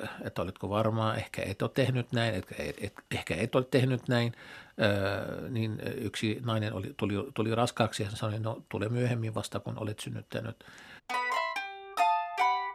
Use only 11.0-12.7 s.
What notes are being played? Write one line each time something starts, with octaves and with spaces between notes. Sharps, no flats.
B3 B5
E5 B5 C6
G4
F5 A5 D#6
G4 F#5 B5